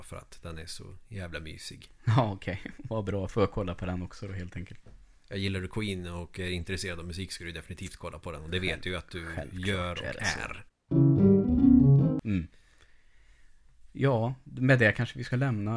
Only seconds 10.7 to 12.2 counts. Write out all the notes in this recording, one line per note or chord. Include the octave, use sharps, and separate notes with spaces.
C#3 E3
G#2 D#3 F3 G3
D#2 B3
D1 B3 C#4
C#3
D#3 E3 G#3 C4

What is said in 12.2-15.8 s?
Mm. Ja, med det kanske vi ska lämna